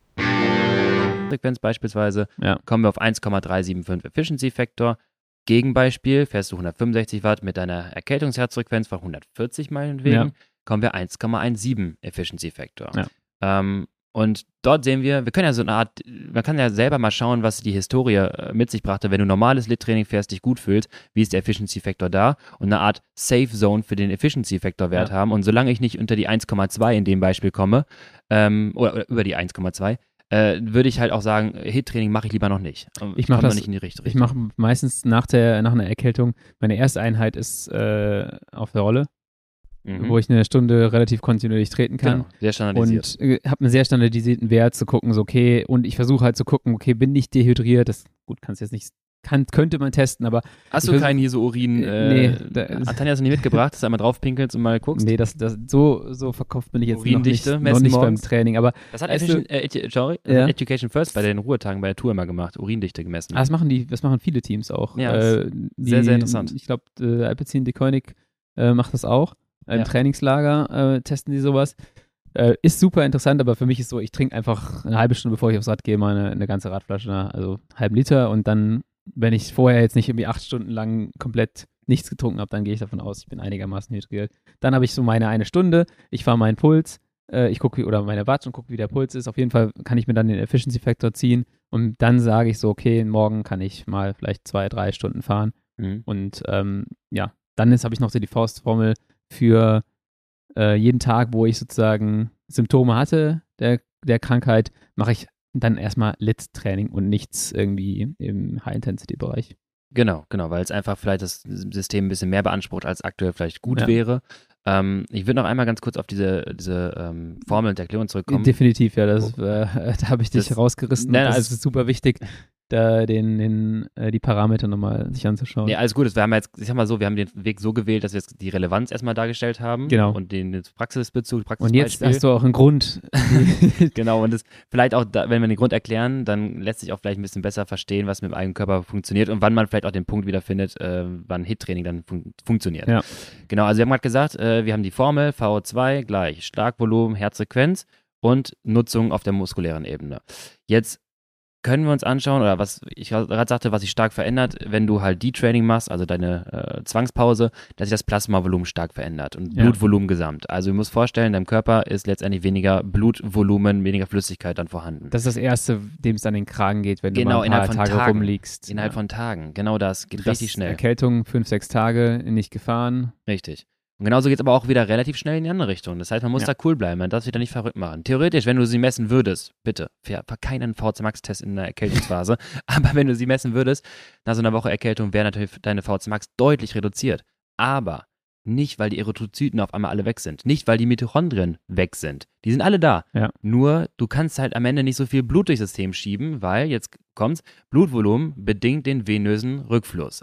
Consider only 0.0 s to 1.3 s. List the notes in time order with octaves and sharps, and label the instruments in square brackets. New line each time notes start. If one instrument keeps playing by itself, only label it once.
[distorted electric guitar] G2 [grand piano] A#2
[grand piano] F3 A#3 D4
A#2
F3 A#3 D4
G3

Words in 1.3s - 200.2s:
Frequenz beispielsweise, ja. kommen wir auf 1,375 Efficiency Factor. Gegenbeispiel, fährst du 165 Watt mit deiner Erkältungsherzfrequenz von 140 meinetwegen, ja. kommen wir 1,17 Efficiency Factor. Ja. Ähm, und dort sehen wir, wir können ja so eine Art, man kann ja selber mal schauen, was die Historie äh, mit sich brachte. Wenn du normales Lit-Training fährst, dich gut fühlst, wie ist der Efficiency-Faktor da? Und eine Art Safe Zone für den Efficiency-Faktor-Wert ja. haben. Und solange ich nicht unter die 1,2 in dem Beispiel komme, ähm, oder, oder über die 1,2, äh, würde ich halt auch sagen, Hit-Training mache ich lieber noch nicht. Ich mache das nicht in die Richtung. Ich mache meistens nach der nach einer Erkältung. Meine erste Einheit ist äh, auf der Rolle mhm. wo ich eine Stunde relativ kontinuierlich treten kann. Genau, sehr standardisiert. Und äh, habe einen sehr standardisierten Wert zu gucken, so okay, und ich versuche halt zu gucken, okay, bin ich dehydriert? Das, gut, kannst jetzt nicht kann, könnte man testen, aber. Hast du keinen hier so Urin? Äh, nee. Da, hat Tanja das nicht mitgebracht, dass du einmal draufpinkelst und mal guckst? Nee, das, das, so, so verkauft bin ich jetzt Urindichte, noch nicht, noch nicht beim Training. Aber das hat Education, äh, sorry, ja? Education First bei den Ruhetagen bei der Tour immer gemacht, Urindichte gemessen. Ah, das machen die, das machen viele Teams auch. Ja, äh, die, sehr, sehr interessant. Ich glaube, äh, Alpecin Dekoinik äh, macht das auch. Im ja. Trainingslager äh, testen die sowas. Äh, ist super interessant, aber für mich ist so, ich trinke einfach eine halbe Stunde, bevor ich aufs Rad gehe, mal eine, eine ganze Radflasche, also halben Liter und dann, wenn ich vorher jetzt nicht irgendwie acht Stunden lang komplett nichts getrunken habe, dann gehe ich davon aus, ich bin einigermaßen hydriert. Dann habe ich so meine eine Stunde, ich fahre meinen Puls, äh, ich gucke, oder meine Watts und gucke, wie der Puls ist. Auf jeden Fall kann ich mir dann den Efficiency Factor ziehen und dann sage ich so, okay, morgen kann ich mal vielleicht zwei, drei Stunden fahren Mhm. Und ähm, ja, dann habe ich noch so die Faustformel für äh, jeden Tag, wo ich sozusagen Symptome hatte der, der Krankheit, mache ich dann erstmal Lit-Training und nichts irgendwie im High-Intensity-Bereich. Genau, genau, weil es einfach vielleicht das System ein bisschen mehr beansprucht, als aktuell vielleicht gut ja. wäre. Ähm, ich würde noch einmal ganz kurz auf diese, diese ähm, Formel und Erklärung zurückkommen. Definitiv, ja, das, oh. äh, da habe ich dich das, rausgerissen. Nein, das also, ist super wichtig da den, den, äh, die Parameter nochmal sich anzuschauen. Ja, alles gut. Wir haben jetzt, ich sag mal so, wir haben den Weg so gewählt, dass wir jetzt die Relevanz erstmal dargestellt haben. Genau. Und den, den Praxisbezug, Praxisbeispiel. Und jetzt hast du auch einen Grund. genau. Und das vielleicht auch, da, wenn wir den Grund erklären, dann lässt sich auch vielleicht ein bisschen besser verstehen, was mit dem eigenen Körper funktioniert und wann man vielleicht auch den Punkt wiederfindet, äh, wann Hit-Training dann fun funktioniert. Ja. Genau. Also wir haben gerade gesagt, äh, wir haben die Formel VO2 gleich Schlagvolumen, Herzfrequenz und Nutzung auf der muskulären Ebene. Jetzt können wir uns anschauen, oder was ich gerade sagte, was sich stark verändert, wenn du halt D-Training machst, also deine äh, Zwangspause, dass sich das Plasmavolumen stark verändert und ja. Blutvolumen gesamt. Also du musst vorstellen, deinem Körper ist letztendlich weniger Blutvolumen, weniger Flüssigkeit dann vorhanden. Das ist das Erste, dem es an den Kragen geht, wenn genau, du mal ein paar Tage Tagen, rumliegst. Innerhalb ja. von Tagen, genau das, geht das richtig schnell. Erkältung, fünf, sechs Tage, nicht gefahren. Richtig. Und genauso geht es aber auch wieder relativ schnell in die andere Richtung. Das heißt, man muss ja. da cool bleiben, man darf sich da nicht verrückt machen. Theoretisch, wenn du sie messen würdest, bitte, für keinen VC Max-Test in der Erkältungsphase, aber wenn du sie messen würdest, nach so einer Woche Erkältung wäre natürlich deine VC Max deutlich reduziert. Aber nicht, weil die Erythrozyten auf einmal alle weg sind. Nicht, weil die Mitochondrien weg sind. Die sind alle da. Ja. Nur, du kannst halt am Ende nicht so viel Blut durchs System schieben, weil, jetzt kommt's, Blutvolumen bedingt den venösen Rückfluss.